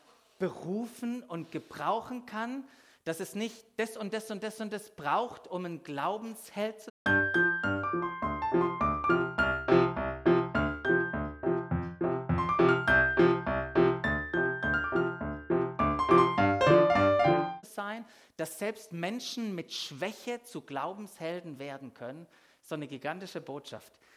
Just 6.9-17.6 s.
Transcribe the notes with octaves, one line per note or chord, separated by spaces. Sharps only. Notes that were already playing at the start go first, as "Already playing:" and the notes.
G2 G6
F3 G6
G2 F6
D6
F3
C6
D2 C6
A5
C3 F3
C6
D2 D6
D6
C3 F3 F6
C2 F6
C3 F3
C2
C3 F3
D2 F6
C3 F3 G6
D2
C3 F3
F2
C3 F3
F2
C6
D6
C3 F3
F6
C2 G6
C3 F3
C2
C3 F3
D2 A6
C3 F3 G6
D2 G6
F6
D6
C3 F3 F6
D2
C3 F3
D2 D6
C6
C3 F3 D6
C6
G2 F5
C5
D3 F3 D5
F5
G2 D5
F5
D3 F3 G5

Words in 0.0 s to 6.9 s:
berufen und gebrauchen kann, dass es nicht das und das und das und das braucht, um ein Glaubensheld zu